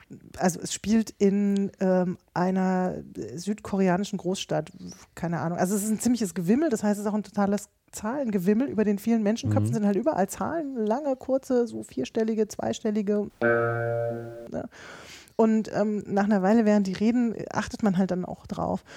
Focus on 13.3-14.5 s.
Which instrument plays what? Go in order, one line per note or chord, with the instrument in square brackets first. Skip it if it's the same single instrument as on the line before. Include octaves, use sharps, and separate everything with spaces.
[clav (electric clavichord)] A#2